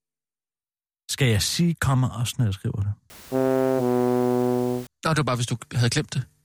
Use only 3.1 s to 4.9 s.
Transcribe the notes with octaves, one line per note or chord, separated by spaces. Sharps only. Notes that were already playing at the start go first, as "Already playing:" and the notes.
C3
B2